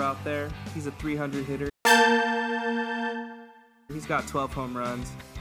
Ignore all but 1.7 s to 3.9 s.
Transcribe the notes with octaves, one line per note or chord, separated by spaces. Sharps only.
A#3 A5 G6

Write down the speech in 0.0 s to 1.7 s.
out there. He's a 300 hitter.